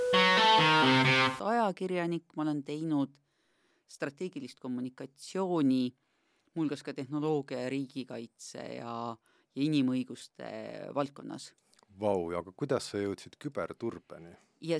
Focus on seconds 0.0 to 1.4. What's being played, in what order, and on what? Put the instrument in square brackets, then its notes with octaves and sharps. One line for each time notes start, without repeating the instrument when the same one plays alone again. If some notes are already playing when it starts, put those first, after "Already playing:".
Already playing: [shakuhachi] B4
[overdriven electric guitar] F#3
A3
D#3
[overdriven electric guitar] C3 [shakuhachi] C5
[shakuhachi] B4
[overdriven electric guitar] C3 [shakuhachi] C5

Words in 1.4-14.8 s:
ajakirjanik, ma olen teinud strateegilist kommunikatsiooni, muuhulgas ka tehnoloogia ja riigikaitse ja, ja inimõiguste valdkonnas. Vau, aga kuidas sa jõudsid küberturbeni? ja